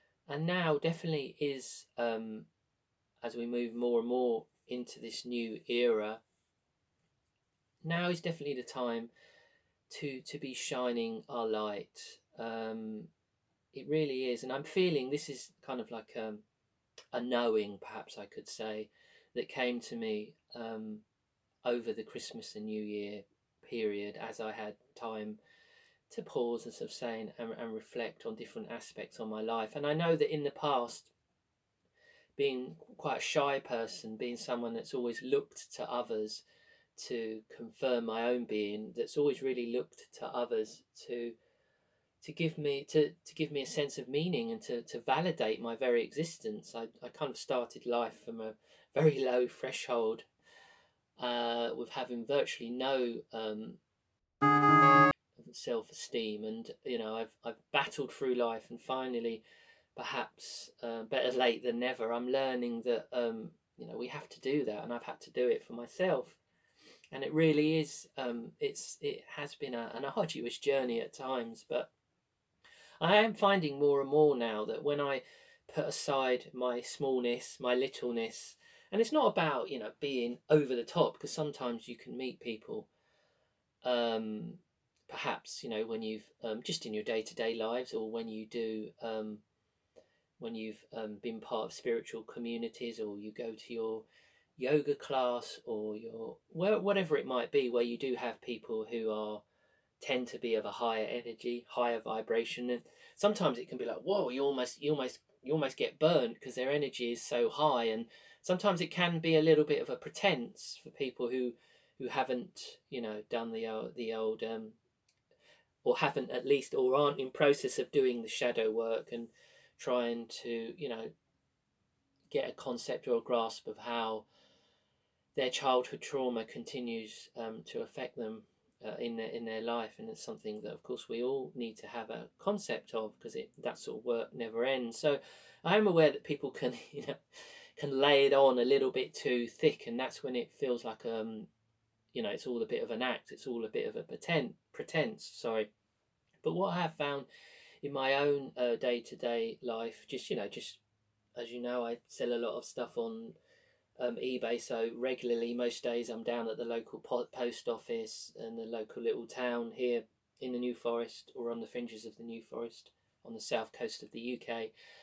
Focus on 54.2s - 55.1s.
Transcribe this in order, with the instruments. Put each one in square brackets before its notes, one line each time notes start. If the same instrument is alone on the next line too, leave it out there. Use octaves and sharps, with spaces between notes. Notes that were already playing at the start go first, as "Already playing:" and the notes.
[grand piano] D3 [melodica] G#4
[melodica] G#4
[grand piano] D#3
[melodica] C#5
[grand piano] D3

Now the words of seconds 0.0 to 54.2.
and now definitely is um, as we move more and more into this new era, now is definitely the time to to be shining our light. Um, it really is, and I'm feeling this is kind of like um, a knowing, perhaps I could say, that came to me um, over the Christmas and New Year period as I had time to pause, as I've saying, and, and reflect on different aspects of my life. And I know that in the past, being quite a shy person, being someone that's always looked to others to confirm my own being, that's always really looked to others to to give me to, to give me a sense of meaning and to, to validate my very existence. I, I kind of started life from a very low threshold uh, with having virtually no um,